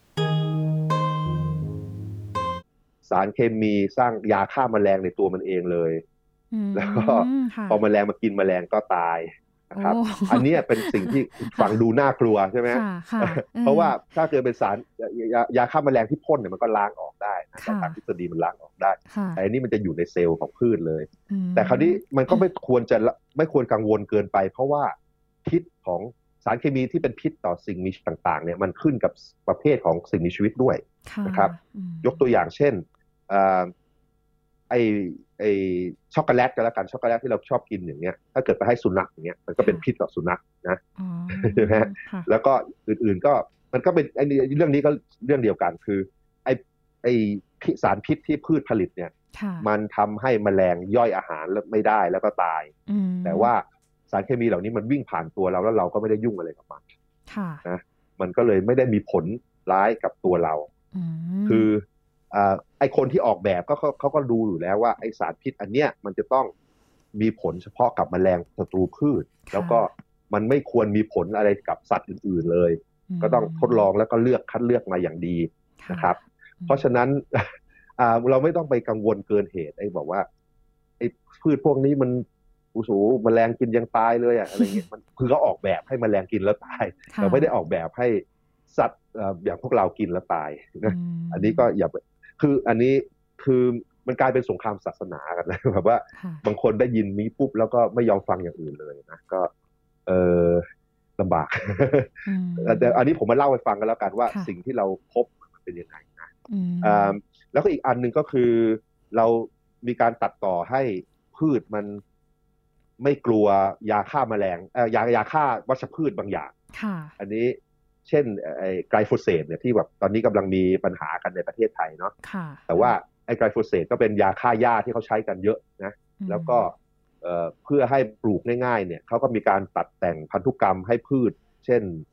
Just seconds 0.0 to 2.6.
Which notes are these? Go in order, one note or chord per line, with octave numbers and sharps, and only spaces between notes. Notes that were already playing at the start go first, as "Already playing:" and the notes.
D#3 G#4
D#3
D#3 C5
F2
G#2
G#2
F2 C5